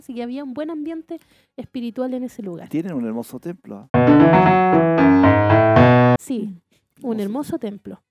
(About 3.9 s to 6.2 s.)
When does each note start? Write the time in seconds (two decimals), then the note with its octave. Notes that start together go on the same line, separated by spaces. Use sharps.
3.94 B2
4.07 D3
4.20 E3
4.33 F#3
4.46 F#3
4.72 E3
4.98 F#2
5.23 G#2
5.50 A2
5.76 B2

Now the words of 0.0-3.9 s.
así que había un buen ambiente espiritual en ese lugar. Tienen un hermoso templo. ¿ah?